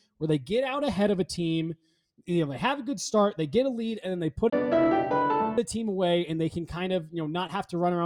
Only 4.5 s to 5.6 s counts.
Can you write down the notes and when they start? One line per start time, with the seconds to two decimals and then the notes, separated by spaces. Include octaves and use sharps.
4.52 B3 D4 D5
4.71 E4 E5
4.82 D4
4.91 G4 G5
5.10 D3 B4 B5
5.30 A4 A5
5.40 A3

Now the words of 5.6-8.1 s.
a team away, and they can kind of you know not have to run around